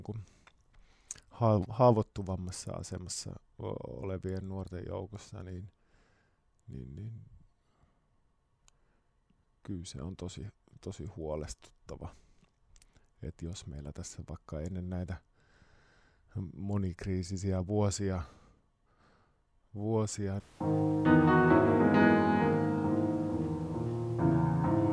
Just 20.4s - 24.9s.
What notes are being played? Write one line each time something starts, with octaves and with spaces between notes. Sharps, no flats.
G#2 D#3
E2 D#3 B3 D#4
D#4 F#4
G#2 E3 C#4 E4
A#3
G#3 B3
F#2 E3 G#3 B3
G#2 D#3 A#3
G#2 E3
E2 D#3
A#2
E2 C#3 E3
G#2 E3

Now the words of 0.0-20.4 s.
kuin haavoittuvammassa asemassa olevien nuorten joukossa, niin, niin, niin kyllä se on tosi, tosi huolestuttava. Että jos meillä tässä vaikka ennen näitä monikriisisiä vuosia vuosia,